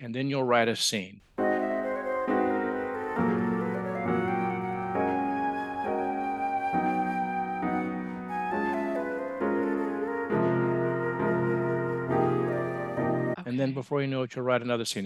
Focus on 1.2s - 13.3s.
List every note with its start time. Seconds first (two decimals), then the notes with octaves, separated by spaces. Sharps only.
1.38 G#3 C4 D#4 F#4 D#5
1.60 E5
1.83 C5
1.96 C#5
2.04 C5
2.27 G#3 C4 D#4 F#4 B4
2.50 A#4
2.72 B4
2.95 A4
3.16 A#2 F#3 A#3 A#4
3.28 G#4
3.39 A4
3.61 B4
3.75 D5
3.84 C#5
3.95 F5
4.05 A#2 F#3 A#3 F#5
4.28 G5
4.50 F#5
4.62 F#5
4.72 G5
4.95 G#3 C#4 F#4 A#4 D#5 G#5
5.84 G#3 C#4 F#4 A#4 D#5 G5
6.73 F#3 B3 D#4
7.62 F#3 B3 D#4 F#5
8.29 G#5
8.51 G#3 C#4 F4 A5
8.74 E5
8.96 B4
9.19 C5
9.40 G#3 C#4 F4 A#4
9.63 A4
9.77 A4
9.85 G#4
10.01 A4
10.08 A#4
10.29 C3 F3 G#3 A#4
11.19 C3 F3 G#3
12.08 C3 F3 A#3 D#4 G4 G#4
12.48 D#5
12.53 D5
12.97 C3 F3 A#3 D#4 G4 D#5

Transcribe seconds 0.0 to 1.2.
And then you'll write a scene.